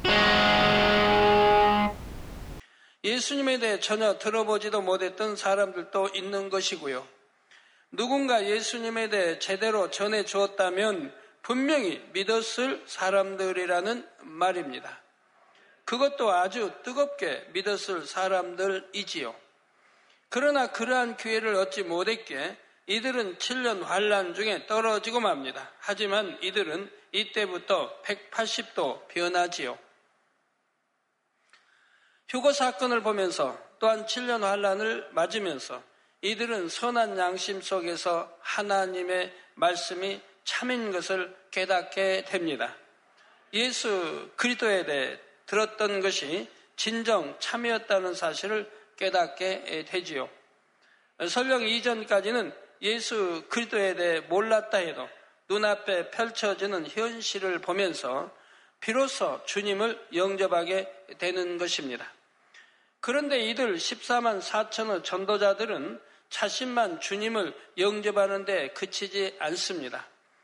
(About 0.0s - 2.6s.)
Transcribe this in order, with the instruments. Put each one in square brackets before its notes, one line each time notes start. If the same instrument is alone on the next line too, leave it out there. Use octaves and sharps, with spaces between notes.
[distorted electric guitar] G#3 F#4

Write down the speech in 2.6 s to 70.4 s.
예수님에 대해 전혀 들어보지도 못했던 사람들도 있는 것이고요. 누군가 예수님에 대해 제대로 전해 주었다면 분명히 믿었을 사람들이라는 말입니다. 그것도 아주 뜨겁게 믿었을 사람들이지요. 그러나 그러한 기회를 얻지 못했기에 이들은 7년 환란 중에 떨어지고 맙니다. 하지만 이들은 이때부터 180도 변하지요. 휴거 사건을 보면서 또한 7년 환란을 맞으면서 이들은 선한 양심 속에서 하나님의 말씀이 참인 것을 깨닫게 됩니다. 예수 그리스도에 대해 들었던 것이 진정 참이었다는 사실을 깨닫게 되지요. 설령 이전까지는 예수 그리스도에 대해 몰랐다 해도 눈앞에 펼쳐지는 현실을 보면서 비로소 주님을 영접하게 되는 것입니다. 그런데 이들 14만 4천의 전도자들은 자신만 주님을 영접하는데 그치지 않습니다.